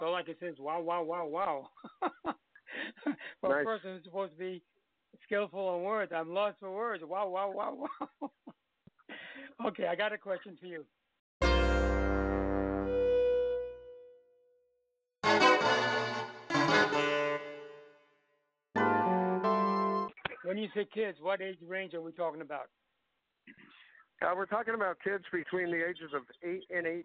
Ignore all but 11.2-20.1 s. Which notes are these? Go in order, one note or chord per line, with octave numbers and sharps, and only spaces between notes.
B1 G2 A#3 F4 C5
B4
G#2 G#3
B3 D#4 F#4
A#2 A3
C#3 E4
G2 B2 G#3
D3 A4
G#2 A#3 F4 G4 B4 A5
F#3
G3 G4 A4 E5 C6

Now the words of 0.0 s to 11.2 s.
All I can say is wow, wow, wow, wow. for Nice. a person who's supposed to be skillful in words, I'm lost for words. Wow, wow, wow, wow. okay, I got a question for you.